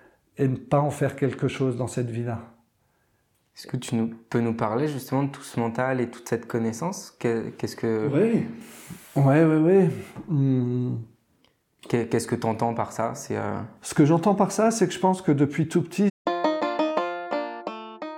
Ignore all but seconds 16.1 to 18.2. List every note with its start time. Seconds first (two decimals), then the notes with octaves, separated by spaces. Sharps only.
16.27 F3 F4
16.44 D#4
16.62 A#3 D4 F4
16.79 D#4
16.97 F3 F4
17.31 A#3 D4
17.67 A3
18.02 D#4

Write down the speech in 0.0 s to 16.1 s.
et ne pas en faire quelque chose dans cette vie-là. Est-ce que tu nous, peux nous parler justement de tout ce mental et toute cette connaissance? Que- Qu'est-ce que Oui. Ouais. Hum. qu'est- qu'est-ce que tu entends par ça? C'est euh, Ce que j'entends par ça, c'est que je pense que depuis tout petit,